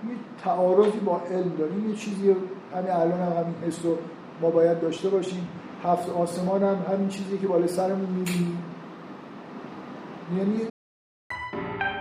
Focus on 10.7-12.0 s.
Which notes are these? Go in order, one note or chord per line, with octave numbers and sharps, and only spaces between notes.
B5 B6
A#1 G2 C#3
G5